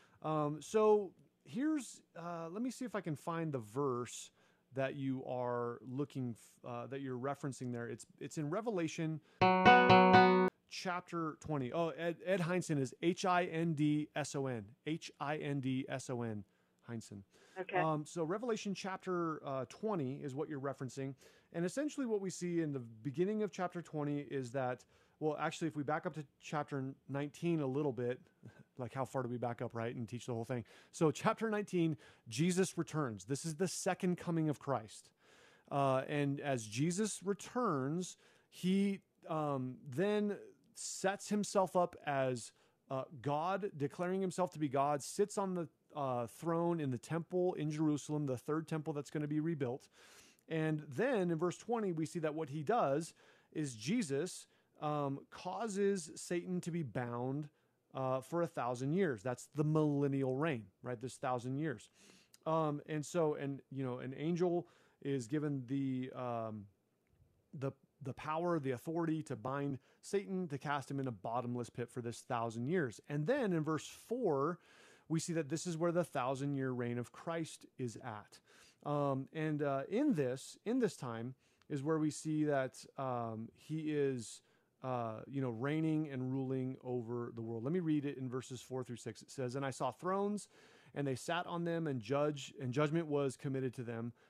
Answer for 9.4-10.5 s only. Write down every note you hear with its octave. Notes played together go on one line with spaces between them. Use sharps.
F#3
B3 F#4
F#3
B3 F#4